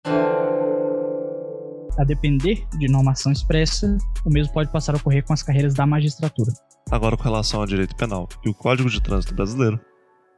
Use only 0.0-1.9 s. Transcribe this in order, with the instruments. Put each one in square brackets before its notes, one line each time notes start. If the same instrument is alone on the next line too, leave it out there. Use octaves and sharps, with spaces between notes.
[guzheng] D3 E3 F3 C4 D4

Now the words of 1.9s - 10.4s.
A depender de normação expressa, o mesmo pode passar a ocorrer com as carreiras da magistratura. Agora, com relação ao direito penal e o Código de Trânsito Brasileiro.